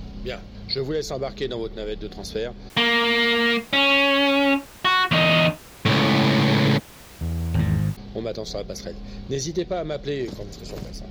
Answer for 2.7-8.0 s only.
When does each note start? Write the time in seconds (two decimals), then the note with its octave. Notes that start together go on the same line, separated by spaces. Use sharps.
2.77 A#3
3.73 C#4
4.85 F#4
5.11 E2 D#4
5.86 C#2 A2
7.21 E2
7.54 G#1 G#2